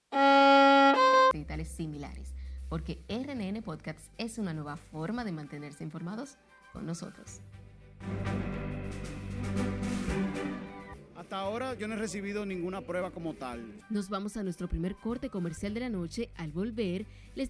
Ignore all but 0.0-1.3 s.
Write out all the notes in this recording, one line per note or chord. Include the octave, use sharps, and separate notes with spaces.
C#4
C5